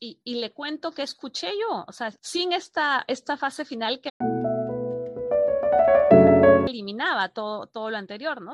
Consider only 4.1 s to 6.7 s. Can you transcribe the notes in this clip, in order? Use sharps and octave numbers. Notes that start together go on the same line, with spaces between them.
B2 A3 E4 F#5
E5
B4
B4
D5
C#5
D5
F#5
E5
C#5
D5
F#2 C#3 F#3 A3 D4 E5
E5
C#5